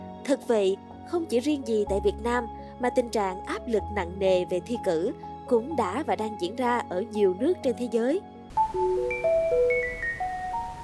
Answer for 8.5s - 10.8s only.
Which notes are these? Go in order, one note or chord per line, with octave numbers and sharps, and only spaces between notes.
A5
F#4
B4
D7
E5
B4
C#7
B6
A#6
F#5
A#5